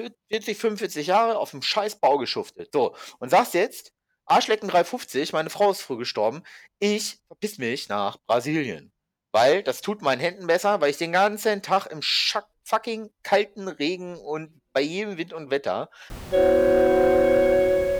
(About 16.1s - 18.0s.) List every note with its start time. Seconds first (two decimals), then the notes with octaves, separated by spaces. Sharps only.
16.33 B3 E4 F#4 C5 C#5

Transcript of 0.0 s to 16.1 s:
40, 45 Jahre auf dem scheiß Bau geschuftet. So, und sagst jetzt, Arschlecken 350, meine Frau ist früh gestorben, ich verpiss mich nach Brasilien. Weil das tut meinen Händen besser, weil ich den ganzen Tag im fucking kalten Regen und bei jedem Wind und Wetter